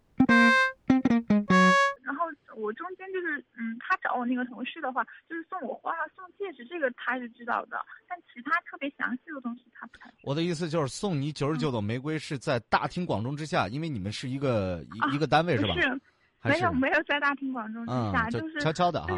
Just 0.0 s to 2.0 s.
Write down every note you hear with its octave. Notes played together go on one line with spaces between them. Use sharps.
C4
A#3 C5
C4
C4
A#3
G#3
F#3 C#5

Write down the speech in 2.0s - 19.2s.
然后我中间就是嗯，他找我那个同事的话，就是送我花、送戒指，这个他是知道的，但其他特别详细的东西他不太。我的意思就是送你九十九朵玫瑰是在大庭广众之下，因为你们是一个一、啊一个单位是吧？是，没有没有在大庭广众之下，嗯，就就是悄悄的啊就。